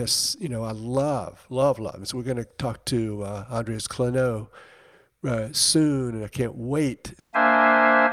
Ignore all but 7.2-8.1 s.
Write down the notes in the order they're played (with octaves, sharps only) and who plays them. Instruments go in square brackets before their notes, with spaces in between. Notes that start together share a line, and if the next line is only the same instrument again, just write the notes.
[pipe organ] A#3 D4 C5 E5 G#5